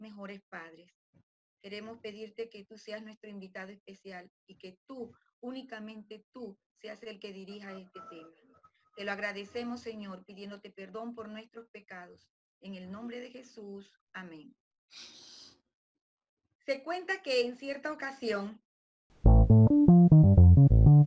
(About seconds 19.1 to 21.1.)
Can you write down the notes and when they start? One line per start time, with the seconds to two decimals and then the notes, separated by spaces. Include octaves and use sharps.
19.25 A1
19.50 A2
19.70 D4
19.88 F3
20.11 D#3
20.23 G2
20.37 F2
20.57 C#3
20.70 A1
20.86 D3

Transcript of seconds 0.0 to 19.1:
mejores padres. Queremos pedirte que tú seas nuestro invitado especial y que tú, únicamente tú, seas el que dirija este tema. Te lo agradecemos, Señor, pidiéndote perdón por nuestros pecados. En el nombre de Jesús. Amén. Se cuenta que en cierta ocasión,